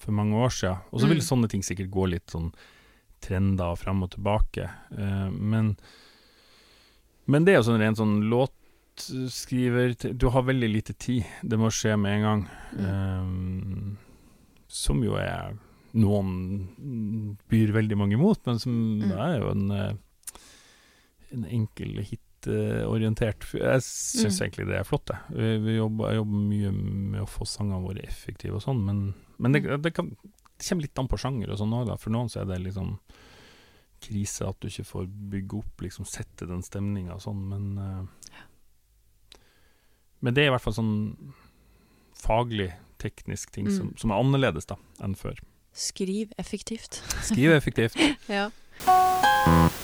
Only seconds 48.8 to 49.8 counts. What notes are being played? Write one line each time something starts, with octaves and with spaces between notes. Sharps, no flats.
F#4
C5 G#5
E2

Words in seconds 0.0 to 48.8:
for mange år siden. Og så vil Mm. sånne ting sikkert gå litt sånn trender fram og tilbake. uh, men, men det er jo sånn rent sånn låtskriver Du har veldig lite tid. Det må skje med en gang. Mm. Um, som jo er noen byr veldig mange imot, men som Mm. er jo en, eh, en enkel hit-orientert Jeg syns Mm. egentlig det er flott, jeg. Vi, jobber, jeg jobber mye med å få sangene våre effektive og sånn, men, men det, Mm. det, kan, det kommer litt an på sjanger og sånn òg. For noen så er det liksom krise at du ikke får bygge opp, liksom sette den stemninga og sånn, men ja. Men det er i hvert fall sånn faglig, teknisk ting som, Mm. som er annerledes da enn før. Skriv effektivt. Skriv effektivt. Ja.